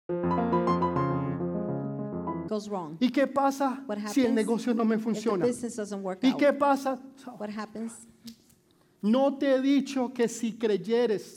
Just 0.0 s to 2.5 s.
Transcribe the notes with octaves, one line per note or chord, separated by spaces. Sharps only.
F3
F2
B5
A#3
F3 B5
F2 C6
F3 B5
C#3 C6
F2
F2
F3
G#3
C#3
G#3
G#3
F2
E3 B5